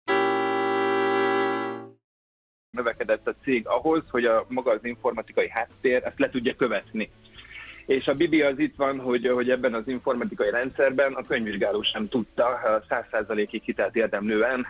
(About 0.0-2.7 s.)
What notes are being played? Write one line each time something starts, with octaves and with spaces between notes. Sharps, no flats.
A#2 C#4 E4 G4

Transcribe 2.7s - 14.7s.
növekedett a cég ahhoz, hogy a maga az informatikai háttér ezt le tudja követni. És a Bibi az itt van, hogy, hogy ebben az informatikai rendszerben a könyvvizsgáló sem tudta 100%-ig hitelt érdemlően